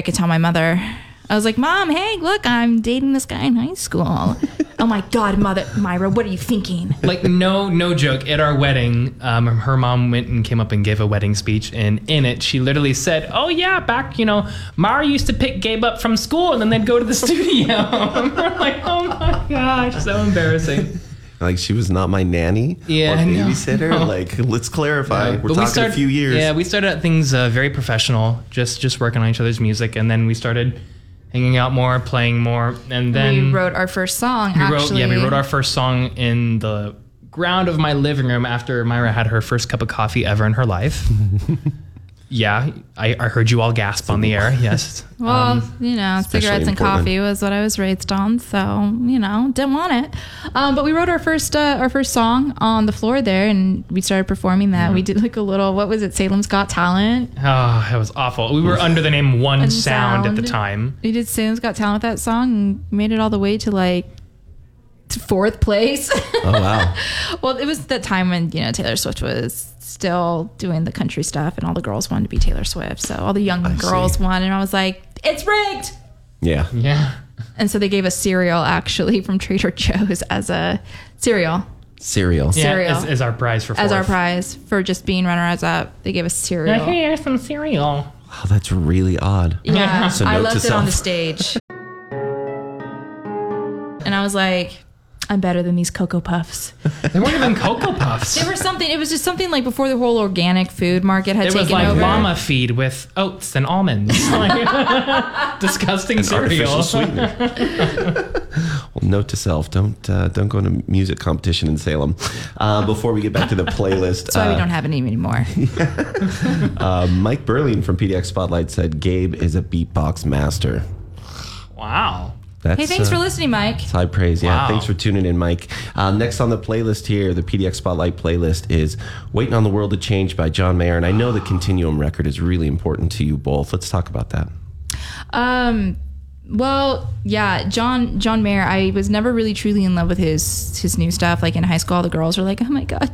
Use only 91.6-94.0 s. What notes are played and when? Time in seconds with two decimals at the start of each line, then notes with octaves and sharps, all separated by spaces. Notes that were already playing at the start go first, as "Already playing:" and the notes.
91.70 F#4
92.11 C#3
92.47 E5
92.80 D#4
93.25 G#3
93.51 D4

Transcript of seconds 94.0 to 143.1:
and I was like, "I'm better than these Cocoa Puffs." They weren't even Cocoa Puffs. They were something. It was just something like before the whole organic food market had It taken was like over. llama feed with oats and almonds. Like, disgusting An cereal. artificial sweetener. well, note to self: don't uh, don't go to a music competition in Salem. Uh, before we get back to the playlist, That's why we uh, don't have any anymore. uh, Mike Berlin from PDX Spotlight said Gabe is a beatbox master. wow. That's, hey, thanks uh, for listening, Mike. It's high praise. Yeah, Wow. thanks for tuning in, Mike. Uh, next on the playlist here, the PDX Spotlight playlist is Waiting on the World to Change by John Mayer. And I know the Continuum record is really important to you both. Let's talk about that. Um, well, yeah, John John Mayer. I was never really truly in love with his his new stuff. Like in high school, all the girls were like, "Oh my god,